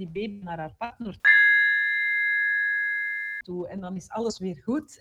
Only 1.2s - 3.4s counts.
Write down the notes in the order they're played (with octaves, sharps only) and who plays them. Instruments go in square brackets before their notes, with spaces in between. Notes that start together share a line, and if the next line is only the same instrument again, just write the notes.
[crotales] G#6 A6 C7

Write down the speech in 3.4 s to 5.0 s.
toe. En dan is alles weer goed